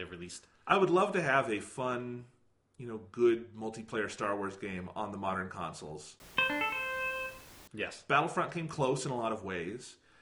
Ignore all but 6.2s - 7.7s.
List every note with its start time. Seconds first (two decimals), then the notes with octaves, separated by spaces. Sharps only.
6.38 C5
6.50 D4
6.61 A4
6.72 C5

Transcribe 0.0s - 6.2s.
released. I would love to have a fun, you know, good multiplayer Star Wars game on the modern consoles.